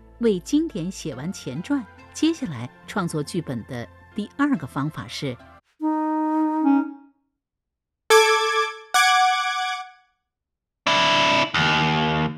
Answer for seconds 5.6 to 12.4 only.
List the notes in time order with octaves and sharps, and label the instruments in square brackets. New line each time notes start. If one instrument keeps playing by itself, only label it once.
[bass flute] D#4
[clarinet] C#4
[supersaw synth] A4 D6 G#6
F#5 D6 G#6
[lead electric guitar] D4 E4
D#2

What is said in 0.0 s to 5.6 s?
为经典写完前传，接下来创作剧本的第二个方法是